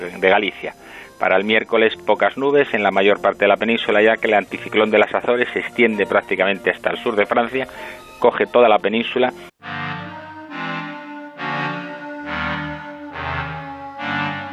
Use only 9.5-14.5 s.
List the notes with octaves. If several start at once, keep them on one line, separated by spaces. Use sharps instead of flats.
G2 D3 F3 A#3
D4
D#4
E3 G#3 C4 D4 F4
D3 F3 A#3 C#4 D4 F#4
D#2 D#3 G3 B3
D4
E2 C3 D#3 C#4
G2 D3 G3 A#3 D4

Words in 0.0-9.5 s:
de Galicia. Para el miércoles pocas nubes en la mayor parte de la península ya que el anticiclón de las Azores se extiende prácticamente hasta el sur de Francia, coge toda la península,